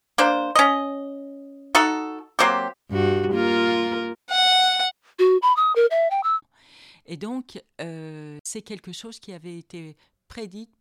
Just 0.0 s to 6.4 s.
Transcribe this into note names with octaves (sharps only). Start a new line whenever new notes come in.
A#3 D4 C5
C#4 D#5
D#4 F#4 A4
F#3 A#3 C4 G4
G2 F#4
A#3 F4 A#4
F#5
F#4
B5
D#6
A#4
E5
G5
E6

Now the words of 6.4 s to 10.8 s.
ans. Et donc, c'est quelque chose qui avait été prédite